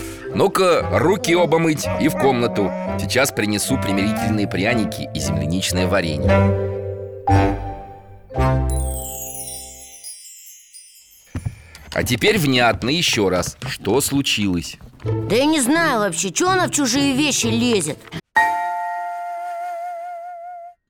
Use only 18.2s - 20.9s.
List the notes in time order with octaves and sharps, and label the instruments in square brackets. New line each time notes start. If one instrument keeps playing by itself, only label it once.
[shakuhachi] F5 [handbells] A5 [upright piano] A#6